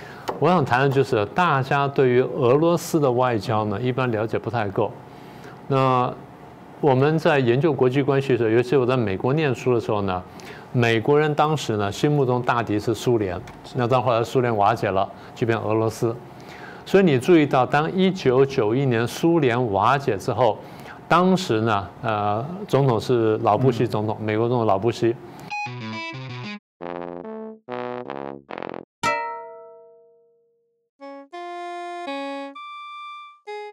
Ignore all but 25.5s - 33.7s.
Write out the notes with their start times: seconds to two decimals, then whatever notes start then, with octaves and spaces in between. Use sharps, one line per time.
25.52 G#5
25.66 B2
25.81 A2
25.93 E4
26.14 C3
26.29 B2
26.44 G#3
26.80 F2
27.24 A3
27.68 B2
28.05 C#2
28.49 F1
29.03 A#4 E5
31.01 C#4
31.33 F4
32.07 C#4
32.56 D6
33.47 G#4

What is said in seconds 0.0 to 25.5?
我想谈的就是大家对于俄罗斯的外交呢，一般了解不太够。那我们在研究国际关系的时候，尤其我在美国念书的时候呢，美国人当时呢心目中大敌是苏联，那到后来苏联瓦解了，就变俄罗斯。所以你注意到，当一九九一年苏联瓦解之后，当时呢，呃，总统是老布希总统，美国总统老布希，